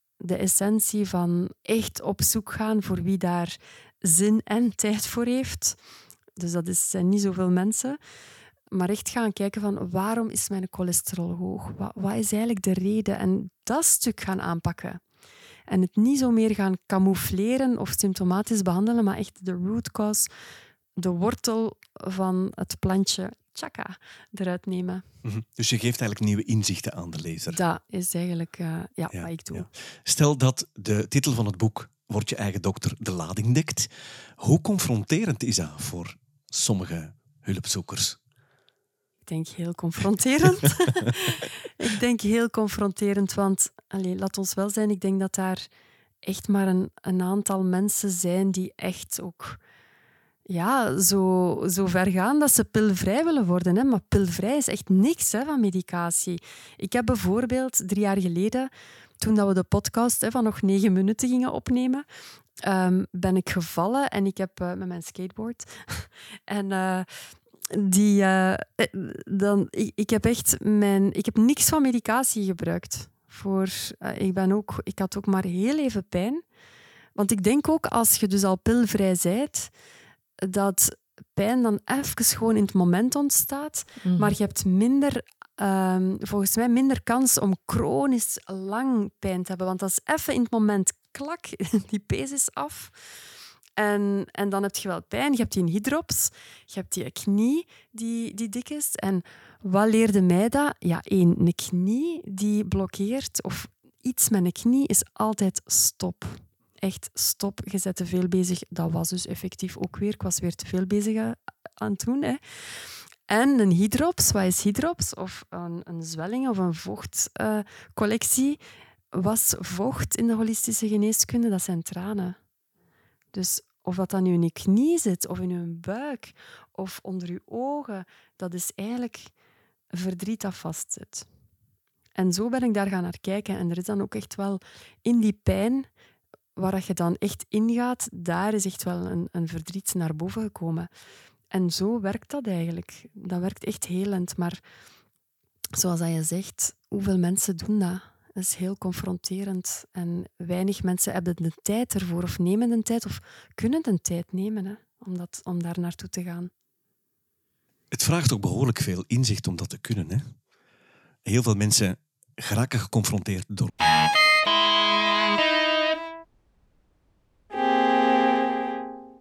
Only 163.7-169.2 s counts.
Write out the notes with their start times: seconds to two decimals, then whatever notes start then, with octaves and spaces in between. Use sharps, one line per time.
163.80 D#2 G#5
164.15 D#5 C7
164.47 G#3 E4
165.38 D#4
167.55 A#3 C4 G4 G#4